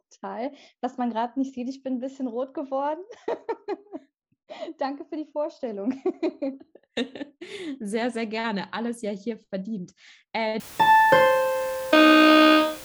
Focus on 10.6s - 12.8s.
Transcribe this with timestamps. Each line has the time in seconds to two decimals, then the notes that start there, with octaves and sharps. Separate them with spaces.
10.79 A5
11.12 C5
11.93 D#4